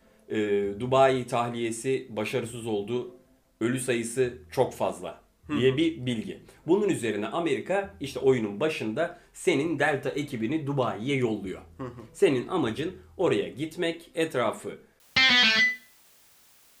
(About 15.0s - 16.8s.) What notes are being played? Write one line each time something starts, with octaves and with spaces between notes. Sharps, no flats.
C4
B3
A3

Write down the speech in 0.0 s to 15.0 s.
e, Dubai tahliyesi başarısız oldu. Ölü sayısı çok fazla diye bir bilgi. Bunun üzerine Amerika işte oyunun başında senin Delta ekibini Dubai'ye yolluyor. Senin amacın oraya gitmek, etrafı